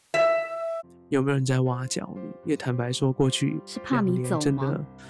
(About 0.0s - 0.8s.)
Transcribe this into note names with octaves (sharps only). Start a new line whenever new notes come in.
E5